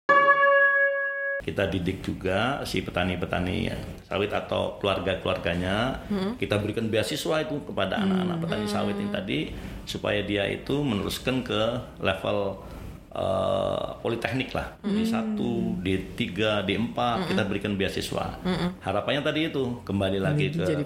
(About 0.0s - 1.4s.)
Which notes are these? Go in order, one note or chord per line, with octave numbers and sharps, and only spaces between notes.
C#5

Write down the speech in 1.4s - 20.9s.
Kita didik juga si petani-petani sawit atau keluarga-keluarganya. Kita berikan beasiswa itu kepada anak-anak petani sawit ini tadi supaya dia itu meneruskan ke level eh, politeknik lah. Di satu, di tiga, di empat kita berikan beasiswa. Harapannya tadi itu kembali lagi Jadi ke petani.